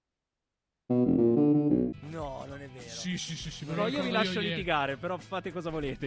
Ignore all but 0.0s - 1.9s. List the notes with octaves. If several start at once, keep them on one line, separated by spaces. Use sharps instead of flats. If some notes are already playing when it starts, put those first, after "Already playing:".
B2
F1
A#2
D3
D3
B1